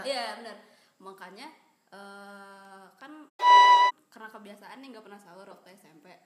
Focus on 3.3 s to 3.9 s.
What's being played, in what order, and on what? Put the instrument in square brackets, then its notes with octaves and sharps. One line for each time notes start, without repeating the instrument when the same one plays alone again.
[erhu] B5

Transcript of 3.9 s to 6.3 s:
karena kebiasaan nih nggak pernah sahur waktu SMP